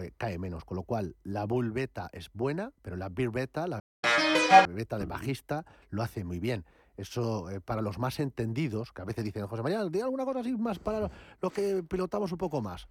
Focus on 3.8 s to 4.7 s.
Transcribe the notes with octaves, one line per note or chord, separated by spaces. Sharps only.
A#2
D#4
B4
F#3 A#3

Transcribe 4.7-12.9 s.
beta de bajista, lo hace muy bien. Eso eh, para los más entendidos, que a veces dicen, José María, di alguna cosa así más para los que pilotamos un poco más.